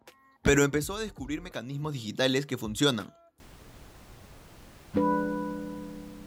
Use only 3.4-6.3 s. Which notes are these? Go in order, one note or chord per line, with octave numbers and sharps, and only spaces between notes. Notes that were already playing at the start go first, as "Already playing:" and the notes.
F3 G#3 D4 B4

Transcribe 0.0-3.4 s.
Pero empezó a descubrir mecanismos digitales que funcionan.